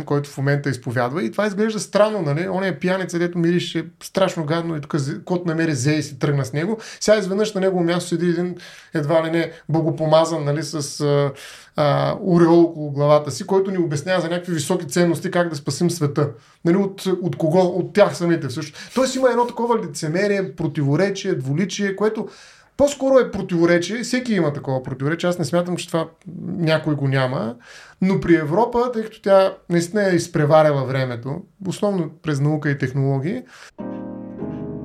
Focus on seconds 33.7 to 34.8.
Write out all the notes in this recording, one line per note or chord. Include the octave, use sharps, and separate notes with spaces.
A#2 G3 C4 D#4
E2 C3 D#3 G#3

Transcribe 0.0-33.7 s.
който в момента изповядва. И това изглежда странно, нали? Он е пияница, дето мирише страшно гадно и тук кот намери зе и си тръгна с него. Сега изведнъж на негово място седи един едва ли не богопомазан, нали, с а, уреол около главата си, който ни обяснява за някакви високи ценности как да спасим света. Нали, от, от кого? От тях самите също. Тоест има едно такова лицемерие, противоречие, дволичие, което по-скоро е противоречие. Всеки има такова противоречие. Аз не смятам, че това някой го няма. Но при Европа, тъй като тя наистина е изпреваряла времето, основно през наука и технологии,